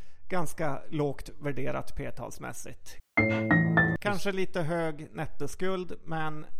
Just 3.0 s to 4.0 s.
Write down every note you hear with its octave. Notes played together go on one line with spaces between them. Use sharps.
A2 C7
E3 A#6
A6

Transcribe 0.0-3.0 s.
ganska lågt värderat p-talsmässigt.